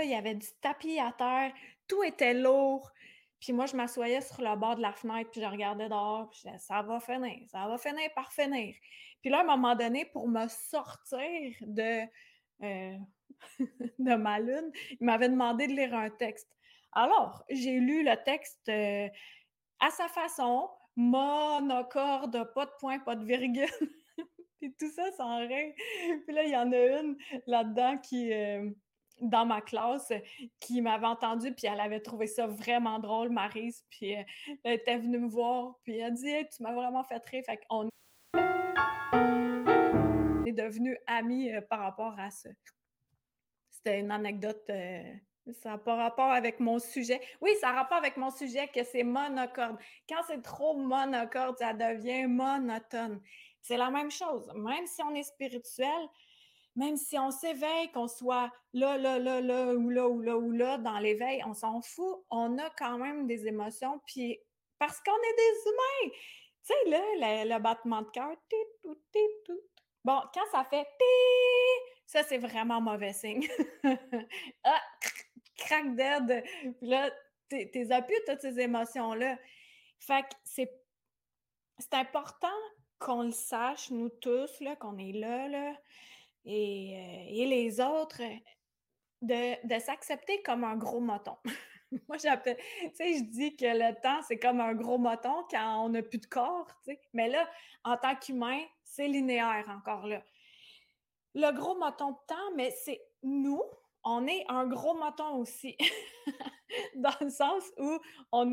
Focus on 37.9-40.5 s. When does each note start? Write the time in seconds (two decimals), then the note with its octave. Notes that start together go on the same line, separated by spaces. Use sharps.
38.34 F4 F#4 F5
38.76 A5 C#6 F6 G#6
39.13 B3 A4 A#4
39.66 E4 F#4 G4 A4 A#4
39.92 D1 A2 D#3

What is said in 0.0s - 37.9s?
il y avait du tapis à terre, tout était lourd. Puis moi, je m'assoyais sur le bord de la fenêtre, puis je regardais dehors, puis je disais, ça va finir, ça va finir par finir. Puis là, à un moment donné, pour me sortir de, euh, de ma lune, il m'avait demandé de lire un texte. Alors, j'ai lu le texte euh, à sa façon, monocorde, pas de point, pas de virgule. puis tout ça sans rien. Puis là, il y en a une là-dedans qui... Euh, dans ma classe qui m'avait entendu, puis elle avait trouvé ça vraiment drôle, Marise, puis euh, elle était venue me voir, puis elle a dit Tu m'as vraiment fait rire. Fait qu'on